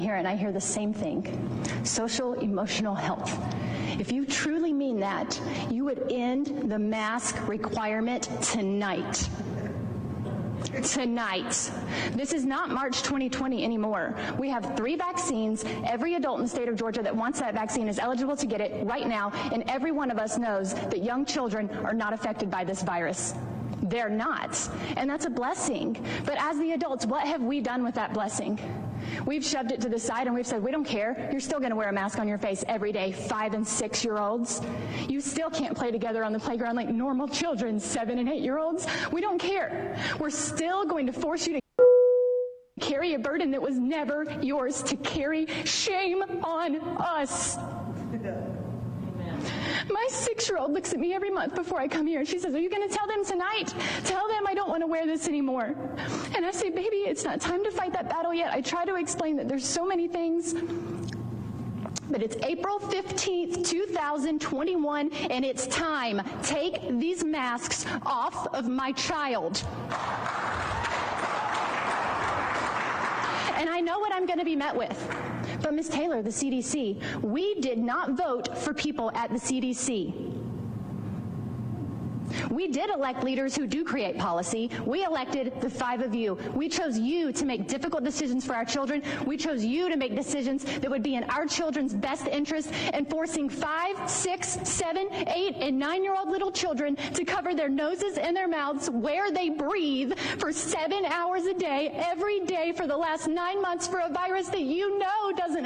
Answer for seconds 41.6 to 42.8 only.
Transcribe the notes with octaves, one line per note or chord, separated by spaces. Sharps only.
B4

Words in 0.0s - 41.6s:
here and I hear the same thing social emotional health. If you truly mean that, you would end the mask requirement tonight tonight. This is not March 2020 anymore. We have three vaccines. Every adult in the state of Georgia that wants that vaccine is eligible to get it right now, and every one of us knows that young children are not affected by this virus. They're not. And that's a blessing. But as the adults, what have we done with that blessing? We've shoved it to the side and we've said, we don't care. You're still going to wear a mask on your face every day, five and six year olds. You still can't play together on the playground like normal children, seven and eight year olds. We don't care. We're still going to force you to